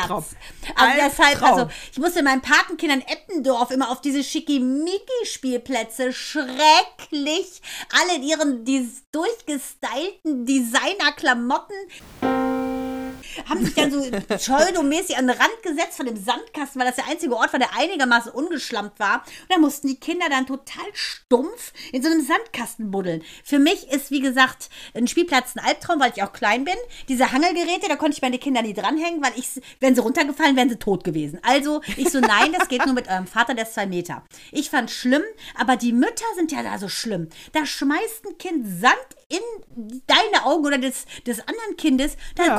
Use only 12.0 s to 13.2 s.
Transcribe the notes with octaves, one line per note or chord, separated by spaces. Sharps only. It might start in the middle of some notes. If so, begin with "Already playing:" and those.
C4 A#4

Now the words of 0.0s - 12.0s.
Albtraum. Also deshalb, Albtraum. also ich musste meinen Patenkindern Eppendorf immer auf diese Schickimicki-Spielplätze schrecklich. Alle in ihren durchgestylten Designer-Klamotten